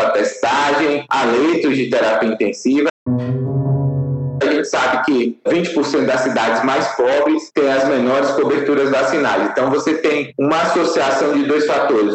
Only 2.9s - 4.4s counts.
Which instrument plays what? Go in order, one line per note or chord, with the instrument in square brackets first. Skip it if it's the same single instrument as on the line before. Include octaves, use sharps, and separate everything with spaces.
[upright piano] B2
C3
C#3
C#3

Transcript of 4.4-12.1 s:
A gente sabe que 20% das cidades mais pobres têm as menores coberturas vacinais. Então você tem uma associação de dois fatores.